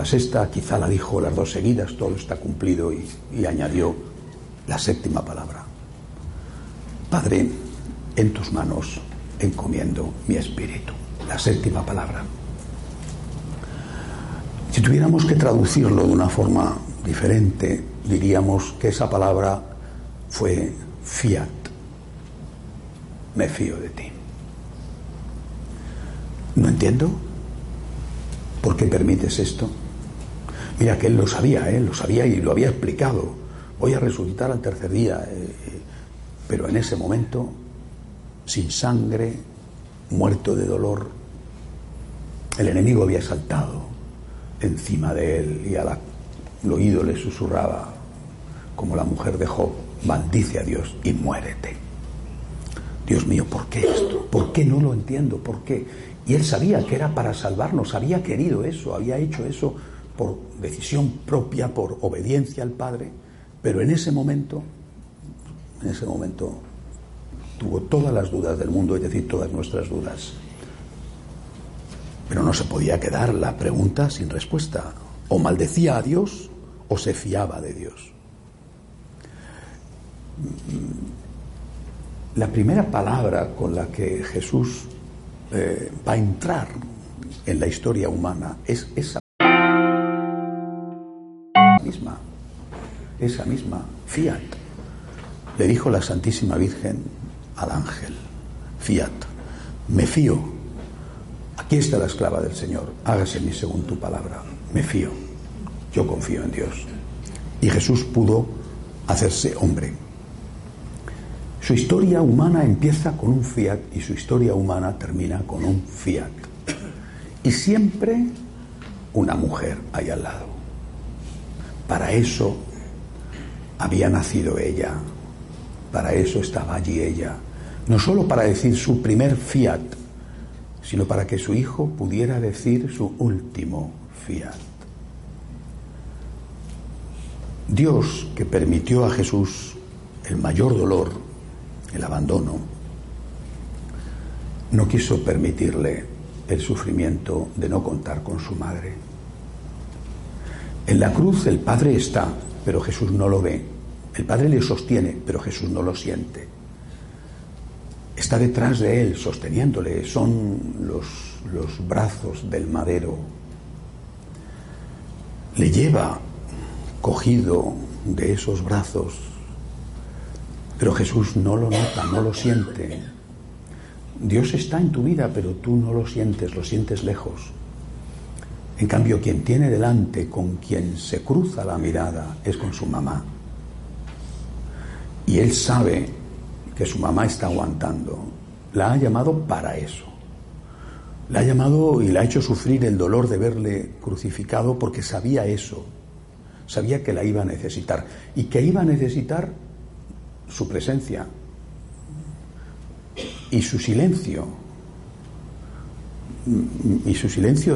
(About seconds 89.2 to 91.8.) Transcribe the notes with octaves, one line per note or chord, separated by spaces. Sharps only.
F3 C4 E4 G5
A2 G3 F#5